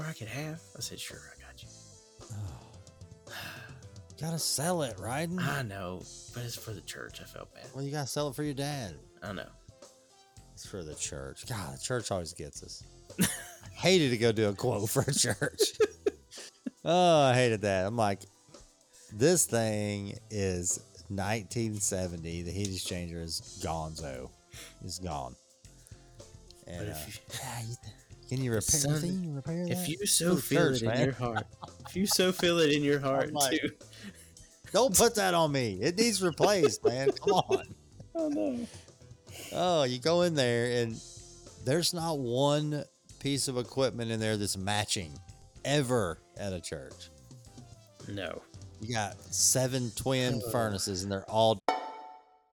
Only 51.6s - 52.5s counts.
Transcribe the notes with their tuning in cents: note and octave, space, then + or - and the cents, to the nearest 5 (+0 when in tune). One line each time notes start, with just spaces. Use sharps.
A4 +0 F#5 +0